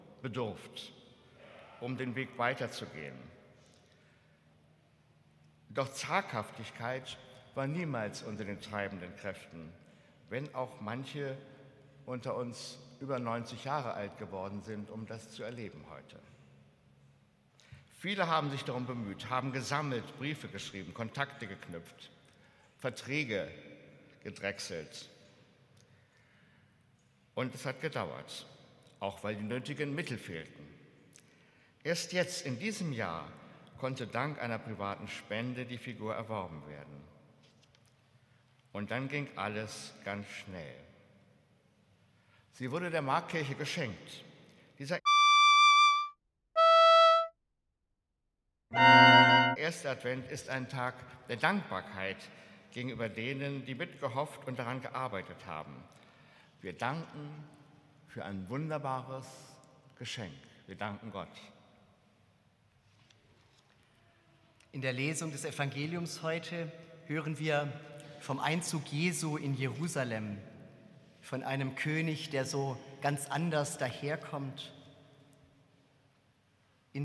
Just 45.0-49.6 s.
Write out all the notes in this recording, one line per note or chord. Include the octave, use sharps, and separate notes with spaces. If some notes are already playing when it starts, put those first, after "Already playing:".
D6
E5
B2 C4 F5 A#5 F#6 G6